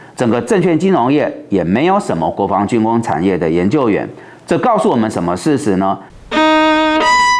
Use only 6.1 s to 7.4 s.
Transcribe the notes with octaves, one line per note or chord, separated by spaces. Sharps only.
D#4
B5